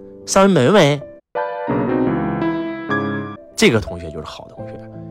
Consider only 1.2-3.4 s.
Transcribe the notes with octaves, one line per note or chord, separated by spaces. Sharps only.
B4 D5 F5 A5 B5 G6
B1 C#3 A#3 D4 A#5
B2 C4 D#4
C#2 E3
E4
G#2 C#3 D6 G#6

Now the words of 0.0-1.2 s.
上面美不美？